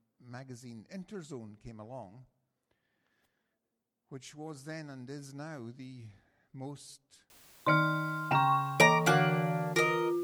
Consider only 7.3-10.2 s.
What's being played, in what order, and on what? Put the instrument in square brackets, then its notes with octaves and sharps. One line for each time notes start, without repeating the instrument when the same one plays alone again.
[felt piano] D#3 D5 C#7 [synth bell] C6 F6
[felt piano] C#3 A#5 E7 [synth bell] G5 C#6
[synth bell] E3 [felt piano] A4 D#5 A#6 [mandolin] A#5 D6
[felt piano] D3 F#4 F#5 [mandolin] A#3 D4 F#6
[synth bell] F4 [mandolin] A#4 D#5